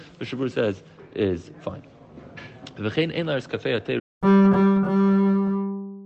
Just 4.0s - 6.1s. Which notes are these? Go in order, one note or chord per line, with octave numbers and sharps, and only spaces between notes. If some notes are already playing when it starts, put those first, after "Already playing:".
G3
G3
G3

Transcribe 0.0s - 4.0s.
Mishnah says is fine.